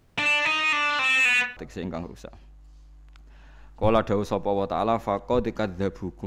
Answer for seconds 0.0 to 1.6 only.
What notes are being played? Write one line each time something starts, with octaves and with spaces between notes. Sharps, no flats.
D4
D#4
D4
C4
B3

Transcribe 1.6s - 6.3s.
tekse ingkang rusak. Kala dawuh sapa wa taala faqad kadzdzabukum.